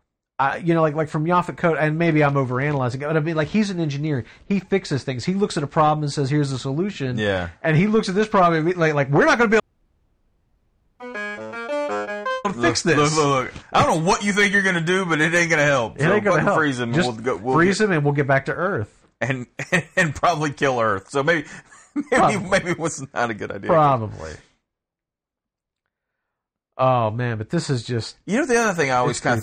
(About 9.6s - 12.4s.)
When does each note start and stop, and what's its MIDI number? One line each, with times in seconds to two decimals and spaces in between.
11.00 11.13 59
11.15 11.36 56
11.37 11.51 45
11.53 11.65 58
11.69 11.84 62
11.89 12.03 44
12.08 12.22 56
12.26 12.36 72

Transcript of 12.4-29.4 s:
able to fix this. Look, look, look. I don't know what you think you're gonna do, but it ain't gonna help. It ain't going to help. Freeze him. Just and we'll go, we'll freeze get- him, and we'll get back to Earth. and and probably kill Earth. So maybe maybe Probably. maybe it was not a good idea. Probably. Oh man, but this is just You know, the other thing I always kind of